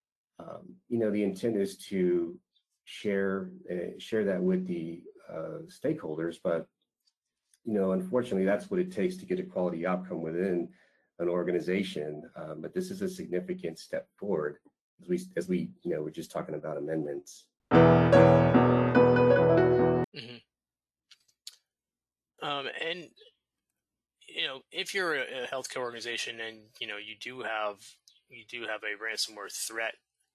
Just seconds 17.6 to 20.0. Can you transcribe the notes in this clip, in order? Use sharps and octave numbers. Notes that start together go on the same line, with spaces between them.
E1 E2 E3
E1 E2 E3 C#5
E1 E2 B2
E1 E2 B2 B4
B4
C#5
E1 E2 E3 B4
E4
F#4
E1 E2 E3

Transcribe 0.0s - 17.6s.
um, you know, the intent is to share uh, share that with the uh, stakeholders, but you know, unfortunately, that's what it takes to get a quality outcome within an organization. Um, but this is a significant step forward as we as we you know we're just talking about amendments.